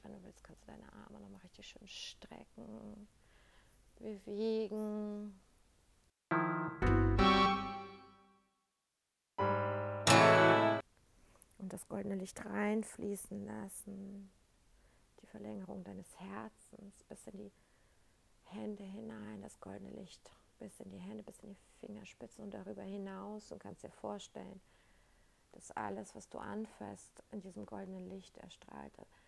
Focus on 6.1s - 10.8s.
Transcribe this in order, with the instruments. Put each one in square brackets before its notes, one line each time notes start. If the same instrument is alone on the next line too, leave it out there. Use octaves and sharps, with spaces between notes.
[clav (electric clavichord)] D#3 F3 E4
[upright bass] G1 E4 [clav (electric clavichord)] B3 C4 F#4
[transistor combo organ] G3 [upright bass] C4 [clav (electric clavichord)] F#4 C#5 [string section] G5 C#6 E6
[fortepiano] G#2 G3 B5
[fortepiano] A2 C3 [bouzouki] E3 F#3 [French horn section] G#3 A3 E4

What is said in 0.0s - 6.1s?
Wenn du willst, kannst du deine Arme nochmal richtig schön strecken, bewegen